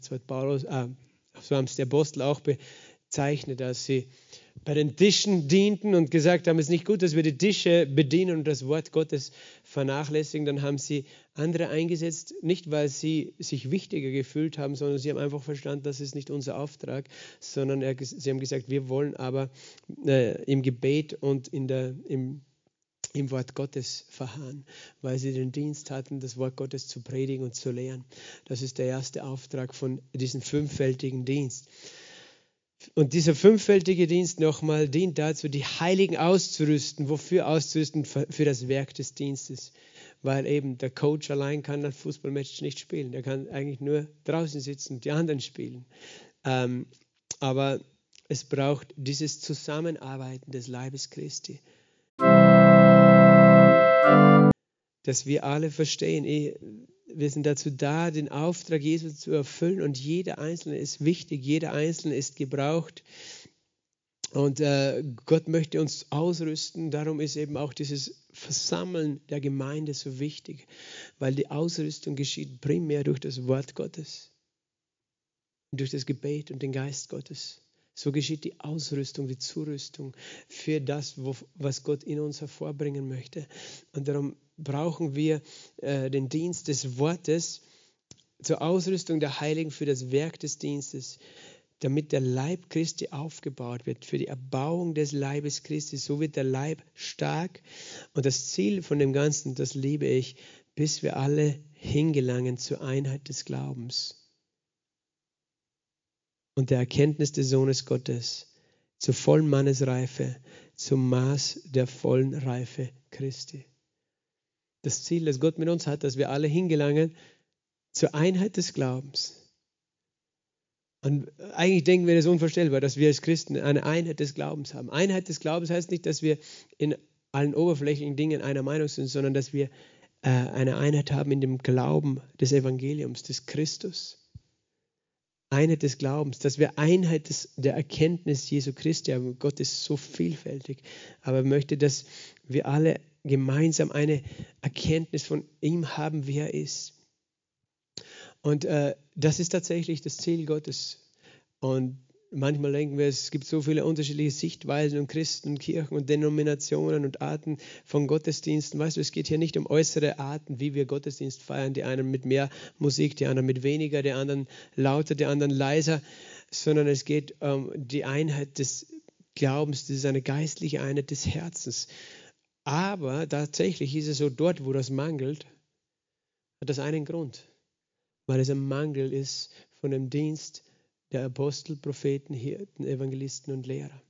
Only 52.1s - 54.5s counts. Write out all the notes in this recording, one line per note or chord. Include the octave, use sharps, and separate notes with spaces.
C3 E3 G3 C5 E5
D3 G3 B3 D5 F5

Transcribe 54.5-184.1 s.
dass wir alle verstehen, eh, wir sind dazu da, den Auftrag Jesu zu erfüllen und jeder Einzelne ist wichtig, jeder Einzelne ist gebraucht. Und äh, Gott möchte uns ausrüsten. Darum ist eben auch dieses Versammeln der Gemeinde so wichtig, weil die Ausrüstung geschieht primär durch das Wort Gottes. durch das Gebet und den Geist Gottes. So geschieht die Ausrüstung, die Zurüstung für das, was Gott in uns hervorbringen möchte. Und darum brauchen wir äh, den Dienst des Wortes zur Ausrüstung der Heiligen für das Werk des Dienstes, damit der Leib Christi aufgebaut wird, für die Erbauung des Leibes Christi. So wird der Leib stark. Und das Ziel von dem Ganzen, das liebe ich, bis wir alle hingelangen zur Einheit des Glaubens und der Erkenntnis des Sohnes Gottes, zur vollen Mannesreife, zum Maß der vollen Reife Christi. Das Ziel, das Gott mit uns hat, dass wir alle hingelangen zur Einheit des Glaubens. Und eigentlich denken wir das unvorstellbar, dass wir als Christen eine Einheit des Glaubens haben. Einheit des Glaubens heißt nicht, dass wir in allen oberflächlichen Dingen einer Meinung sind, sondern dass wir äh, eine Einheit haben in dem Glauben des Evangeliums, des Christus. Einheit des Glaubens, dass wir Einheit des, der Erkenntnis Jesu Christi haben. Gott ist so vielfältig, aber er möchte, dass wir alle gemeinsam eine Erkenntnis von ihm haben, wie er ist. Und äh, das ist tatsächlich das Ziel Gottes. Und manchmal denken wir, es gibt so viele unterschiedliche Sichtweisen und Christen, Kirchen und Denominationen und Arten von Gottesdiensten. Weißt du, es geht hier nicht um äußere Arten, wie wir Gottesdienst feiern. Die einen mit mehr Musik, die anderen mit weniger, die anderen lauter, die anderen leiser, sondern es geht um die Einheit des Glaubens, das ist eine geistliche Einheit des Herzens. Aber tatsächlich ist es so, dort, wo das mangelt, hat das einen Grund, weil es ein Mangel ist von dem Dienst der Apostel, Propheten, Hirten, Evangelisten und Lehrer.